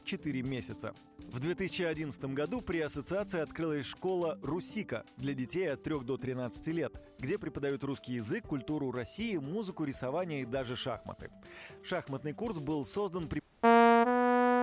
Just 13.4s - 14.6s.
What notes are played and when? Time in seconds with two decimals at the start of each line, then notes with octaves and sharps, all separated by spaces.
13.64 A#3
14.05 B3